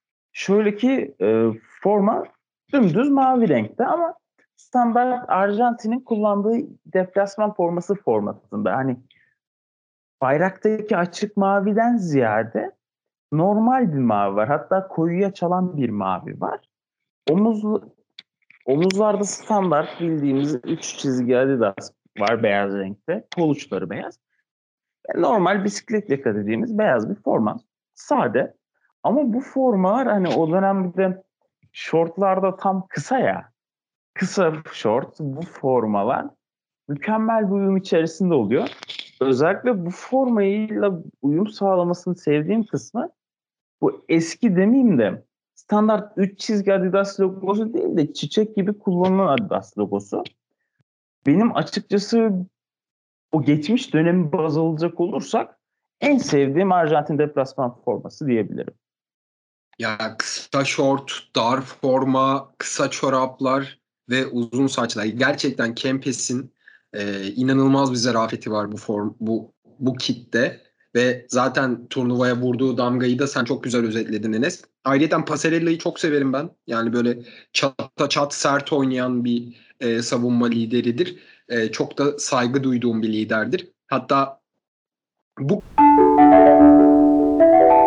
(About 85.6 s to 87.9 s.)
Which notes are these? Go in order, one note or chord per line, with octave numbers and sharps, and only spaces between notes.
D4 A5
F#4 A4
D4 F#5
E5
F#4 A4
D5
D4
F#4 A4
D4
F#4 A4
E4 E5
F#5
G4 B4 D5
A5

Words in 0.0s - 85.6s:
Şöyle ki e, forma dümdüz mavi renkte ama standart Arjantin'in kullandığı deplasman forması formatında. Hani bayraktaki açık maviden ziyade normal bir mavi var. Hatta koyuya çalan bir mavi var. Omuz omuzlarda standart bildiğimiz 3 çizgi Adidas var beyaz renkte. Kol uçları beyaz. Normal bisiklet yaka dediğimiz beyaz bir forma. Sade. Ama bu formalar hani o dönemde şortlarda tam kısa ya. Kısa şort bu formalar mükemmel bir uyum içerisinde oluyor. Özellikle bu formayla uyum sağlamasını sevdiğim kısmı bu eski demeyeyim de standart 3 çizgi Adidas logosu değil de çiçek gibi kullanılan Adidas logosu. Benim açıkçası o geçmiş dönemi baz alacak olursak en sevdiğim Arjantin deplasman forması diyebilirim. Ya kısa şort, dar forma, kısa çoraplar ve uzun saçlar. Gerçekten Kempes'in e, inanılmaz bir zarafeti var bu form bu bu kitte ve zaten turnuvaya vurduğu damgayı da sen çok güzel özetledin Enes. Ayrıca Pasarella'yı çok severim ben. Yani böyle çata çat sert oynayan bir e, savunma lideridir. E, çok da saygı duyduğum bir liderdir. Hatta bu